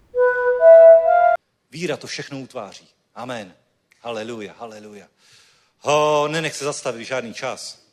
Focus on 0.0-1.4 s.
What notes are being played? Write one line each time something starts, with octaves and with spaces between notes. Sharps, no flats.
B4
E5
F5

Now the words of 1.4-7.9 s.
Víra to všechno utváří. Amen. Haleluja, haleluja. Ho, nenech se zastavit žádný čas.